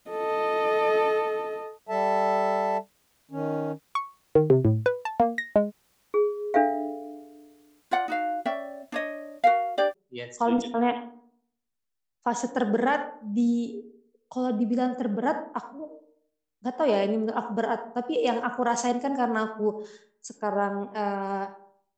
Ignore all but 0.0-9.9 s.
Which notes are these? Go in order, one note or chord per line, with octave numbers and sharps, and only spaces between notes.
A4 D#5
G3 A4 E5 A5
D#3 C#4
C#6
D#3
C3
A2
B4
A5
A#3
A#6
G#3
G#4
D4 A4 E5 F5
F4 D5 F#5
D#4 F#4 F5
C#4 D5 E5 G5
D4 C#5 D#5
F#4 A#4 F5
D4 G4 D5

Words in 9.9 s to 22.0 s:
Ya, kalau misalnya fase terberat di kalau dibilang terberat aku nggak tahu ya ini menurut aku berat. Tapi yang aku rasain kan karena aku sekarang uh,